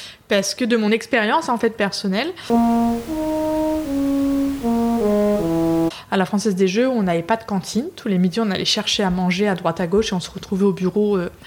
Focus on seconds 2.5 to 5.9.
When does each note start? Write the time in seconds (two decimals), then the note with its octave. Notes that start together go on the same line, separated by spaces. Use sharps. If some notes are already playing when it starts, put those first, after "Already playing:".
Already playing: A#3
3.09 D#4
3.85 C#4
4.62 A#3
5.00 G#3
5.39 E3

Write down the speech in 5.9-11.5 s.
à la Française des Jeux, on n'avait pas de cantine. Tous les midis, on allait chercher à manger à droite à gauche et on se retrouvait au bureau euh,